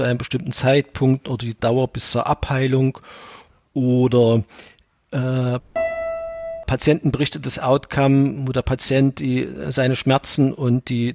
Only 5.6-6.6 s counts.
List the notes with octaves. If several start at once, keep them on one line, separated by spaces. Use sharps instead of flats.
E5